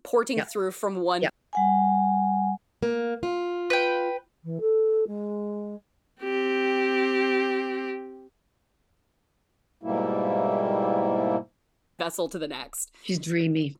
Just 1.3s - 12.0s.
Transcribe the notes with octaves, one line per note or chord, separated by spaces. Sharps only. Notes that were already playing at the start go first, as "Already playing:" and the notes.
G3 F#5 G#5
A#3
F4
B4 G5
E3
A4
G#3
C4 G4
G#2 B2 G3 A#3 E4